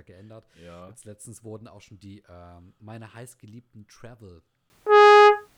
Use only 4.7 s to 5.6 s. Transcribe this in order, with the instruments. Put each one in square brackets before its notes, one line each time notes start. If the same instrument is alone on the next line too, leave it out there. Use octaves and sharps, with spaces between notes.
[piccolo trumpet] G#4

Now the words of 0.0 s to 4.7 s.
da geändert. Ja. Jetzt letztens wurden auch schon die ähm, meine heißgeliebten Travel